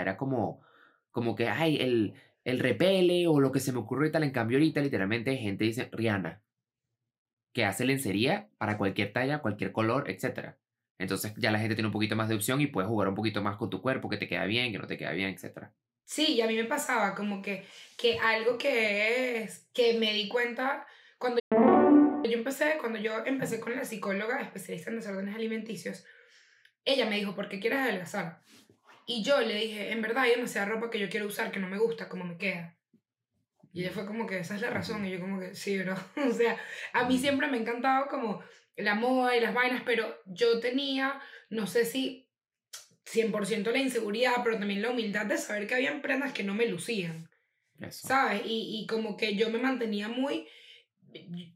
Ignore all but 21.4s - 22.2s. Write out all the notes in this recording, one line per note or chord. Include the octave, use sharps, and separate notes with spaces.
A3
A#3
C4
F#4
D4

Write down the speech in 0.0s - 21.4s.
era como, como que, ay, el, el repele o lo que se me ocurrió y tal, en cambio ahorita literalmente gente dice Rihanna, que hace lencería para cualquier talla, cualquier color, etc. Entonces ya la gente tiene un poquito más de opción y puedes jugar un poquito más con tu cuerpo, que te queda bien, que no te queda bien, etc. Sí, y a mí me pasaba como que, que algo que es, que me di cuenta cuando